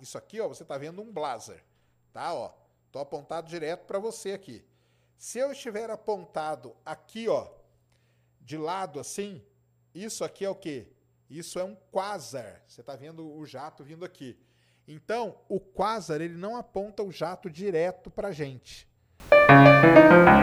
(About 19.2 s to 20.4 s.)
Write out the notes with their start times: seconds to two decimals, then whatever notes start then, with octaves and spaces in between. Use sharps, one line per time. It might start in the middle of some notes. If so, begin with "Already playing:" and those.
19.32 D5
19.49 C#3
19.66 D5
19.83 E3
19.96 D#4
20.10 F3
20.27 C#2